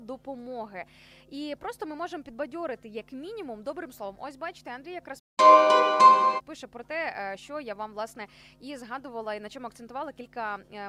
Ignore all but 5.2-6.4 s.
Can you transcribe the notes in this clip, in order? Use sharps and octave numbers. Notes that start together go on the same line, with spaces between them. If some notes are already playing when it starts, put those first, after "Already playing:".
D#4 G4 B4 C5 C6
B4 B5
C5 C6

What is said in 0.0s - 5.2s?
допомоги, і просто ми можемо підбадьорити як мінімум добрим словом. Ось бачите, Андрій якраз